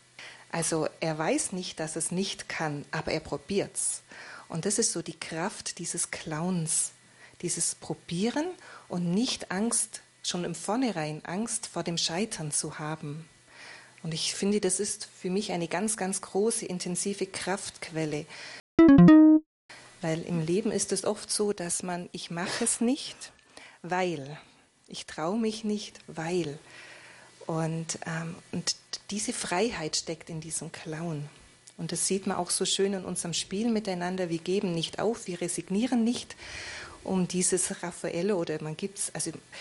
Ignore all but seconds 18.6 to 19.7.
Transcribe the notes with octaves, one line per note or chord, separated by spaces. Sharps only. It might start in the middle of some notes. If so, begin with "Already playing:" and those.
E4
C#4
F3
D#4